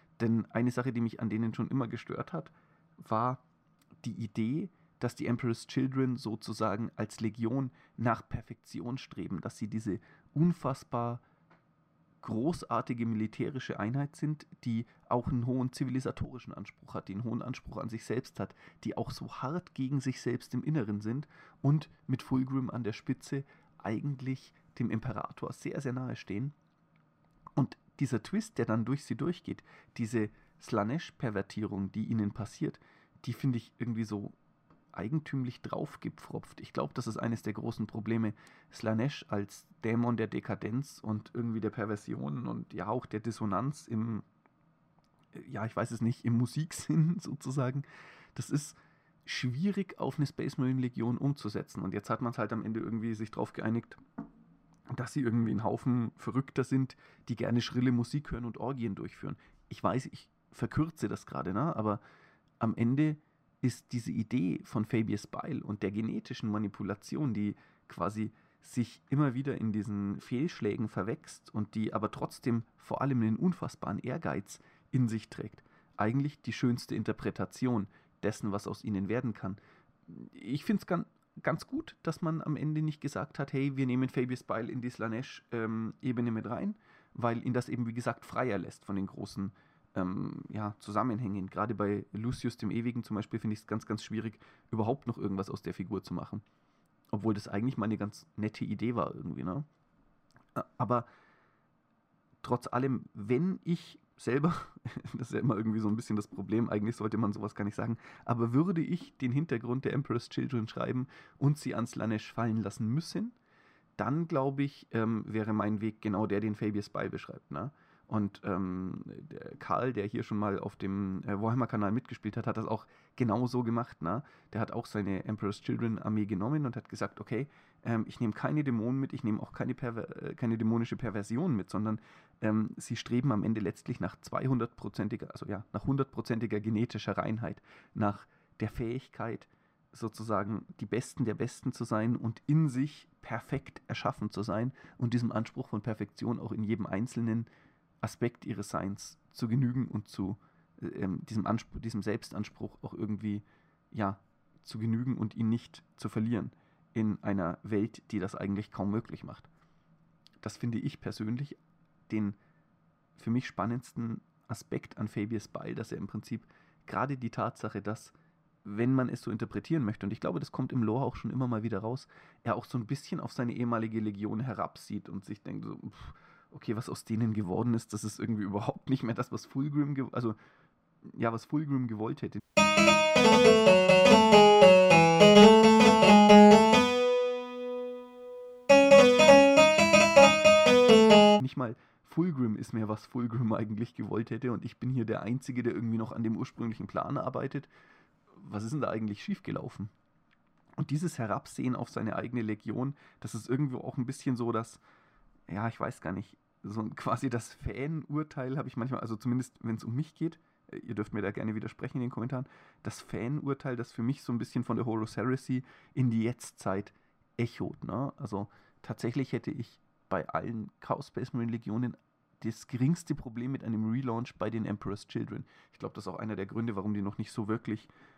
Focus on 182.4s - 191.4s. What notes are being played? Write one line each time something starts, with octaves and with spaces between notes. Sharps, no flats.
D#4
E4
D#4
B3
A3
B3
A3
F#3
F#3
B3
A3
G#3
F#3
E3
G#3
G#3
A3
A3
B3
A3
F#3
G#3
G#3
A3
B3
C#4
C#4
B3
D#4
C#4
D#4
E4
D#4
E4
C#4
D#4
D#4
B3
A3
G#3